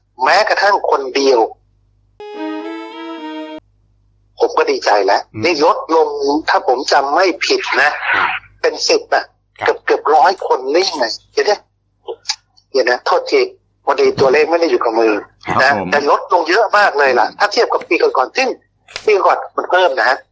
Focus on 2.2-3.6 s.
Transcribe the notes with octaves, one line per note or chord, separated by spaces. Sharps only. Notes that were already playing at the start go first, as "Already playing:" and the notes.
Already playing: G#4
D#4
E4 A4
E4 A#4
D#4